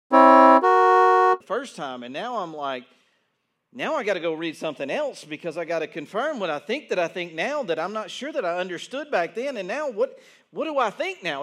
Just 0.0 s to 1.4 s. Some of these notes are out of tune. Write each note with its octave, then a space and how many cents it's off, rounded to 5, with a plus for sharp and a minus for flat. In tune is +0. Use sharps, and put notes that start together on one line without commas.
C4 +15 E4 -20 C#5 +15
F#4 +0 A#4 +0